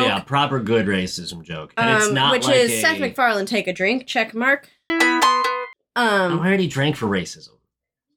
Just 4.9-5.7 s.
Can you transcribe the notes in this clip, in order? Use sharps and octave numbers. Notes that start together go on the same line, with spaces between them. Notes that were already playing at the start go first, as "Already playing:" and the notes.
Already playing: E4
B3 B5
B3 C6
B3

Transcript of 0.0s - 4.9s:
Oh yeah, proper good racism joke. And it's um, not which like is a, Seth MacFarlane take a drink check mark.